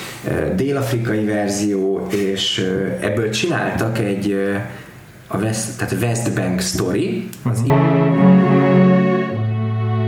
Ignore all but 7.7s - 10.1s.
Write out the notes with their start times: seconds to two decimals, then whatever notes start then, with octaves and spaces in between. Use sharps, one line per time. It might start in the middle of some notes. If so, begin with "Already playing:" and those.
Already playing: C#3 E3 A3 E4
8.15 C#3 F#3 A3 F#4 C#5
8.46 C#3 F#3
9.39 A2 A3 F#4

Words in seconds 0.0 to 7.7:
dél-afrikai verzió, és ebből csináltak egy a West, tehát West Bank Story, az uh-huh.